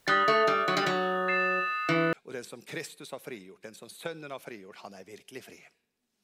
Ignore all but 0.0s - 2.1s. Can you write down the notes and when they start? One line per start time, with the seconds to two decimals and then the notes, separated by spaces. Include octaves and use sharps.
0.07 G3 D#6 F#6 A6
0.28 A3
0.47 G3
0.68 F#3
0.77 G3
0.86 F#3
1.28 A6 C7 E7
1.89 E3